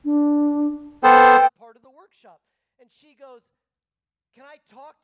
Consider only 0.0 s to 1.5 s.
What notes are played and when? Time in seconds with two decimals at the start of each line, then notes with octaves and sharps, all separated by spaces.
0.05 D4
1.03 B3 A4 C5 G5